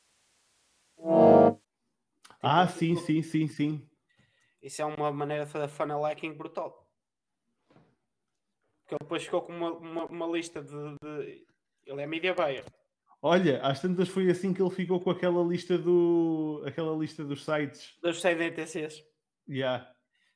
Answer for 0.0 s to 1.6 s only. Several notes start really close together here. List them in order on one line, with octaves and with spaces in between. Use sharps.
E3 F#3 D#3 A#3 G#2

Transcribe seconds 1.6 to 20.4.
Tipo, ah, sim, tipo, sim, sim, sim. Isso é uma maneira de fazer funnel hacking brutal. Porque ele depois ficou com uma, uma, uma lista de, de, Ele é media buyer. Olha, às tantas foi assim que ele ficou com aquela lista do aquela lista dos sites. Dos sites NTCs. Yeah.